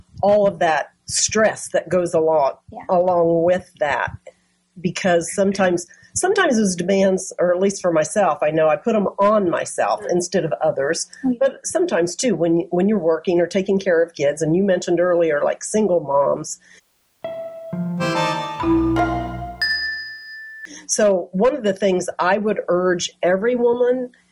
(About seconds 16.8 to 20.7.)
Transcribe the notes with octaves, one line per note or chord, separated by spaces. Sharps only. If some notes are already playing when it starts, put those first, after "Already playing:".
E5
F3
D#3 E3 A#3 E4 G4 C5
D#4 D5 A5
B1 E4 B5
F4 D#5 F5
A6